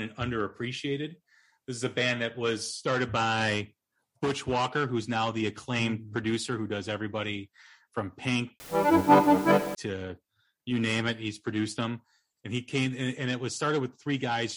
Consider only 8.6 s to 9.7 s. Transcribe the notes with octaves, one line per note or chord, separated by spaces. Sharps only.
E3 G3
D4
F#2 E4
D3 G3 B3 D4
F#2 D4
D3 G3 B3 E4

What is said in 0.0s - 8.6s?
and underappreciated. This is a band that was started by Butch Walker, who's now the acclaimed producer who does everybody from Pink